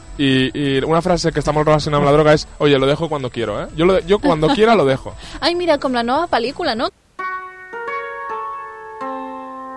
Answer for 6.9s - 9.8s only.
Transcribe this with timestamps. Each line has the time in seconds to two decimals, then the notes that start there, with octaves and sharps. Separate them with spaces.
7.19 F#4
7.73 A#4
7.87 C#5
8.29 A4
9.01 C4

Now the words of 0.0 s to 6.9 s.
i, i una frase que està molt relacionada amb la droga és oye, lo dejo cuando quiero, eh? Jo, lo, de- jo cuando quiera lo dejo. ai mira, com la nova pel·lícula no?